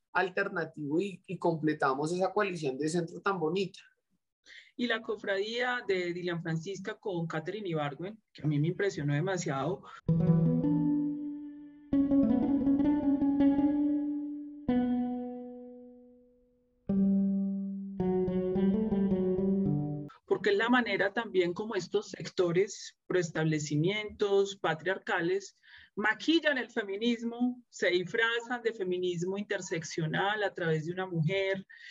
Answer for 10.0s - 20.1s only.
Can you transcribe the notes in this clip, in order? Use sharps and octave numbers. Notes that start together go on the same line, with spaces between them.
E3
F#3
E3
B3
D4
C#4
C#4
A3
B3
D4
C#4
B3
C#4
C#4
D4
C#4
C#4
C#4
D4
B3
G3
F#3
F#3
G3
A3
G3
F#3
G3
D3